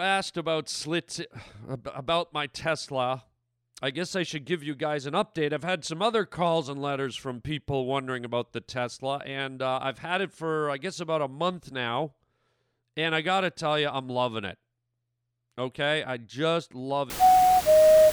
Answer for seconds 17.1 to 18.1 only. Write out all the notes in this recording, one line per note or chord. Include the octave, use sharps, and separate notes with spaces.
F#5
D#5